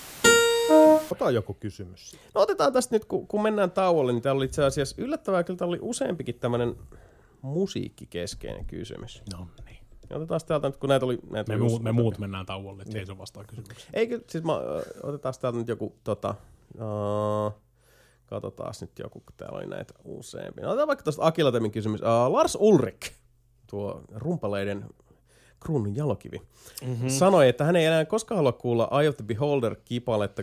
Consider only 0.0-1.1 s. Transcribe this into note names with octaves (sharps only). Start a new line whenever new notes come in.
A#4
D#4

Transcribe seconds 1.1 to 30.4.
Ota joku kysymys. No otetaan tästä nyt, kun, kun mennään tauolle, niin täällä oli itse asiassa yllättävää, kyllä täällä oli useampikin tämmöinen musiikkikeskeinen kysymys. No niin. Otetaan täältä nyt, kun näitä oli... Näitä Me, oli muut, me muut mennään tauolle, että Jason vastaa kysymyksiin. Eikö, siis mä, otetaan täältä nyt joku, tota, uh, katsotaan nyt joku, kun täällä oli näitä useampia. No, otetaan vaikka tuosta Akilatemin kysymys. Uh, Lars Ulrik, tuo rumpaleiden kruunun jalokivi, mm-hmm. sanoi, että hän ei enää koskaan halua kuulla Eye of the Beholder-kipaletta,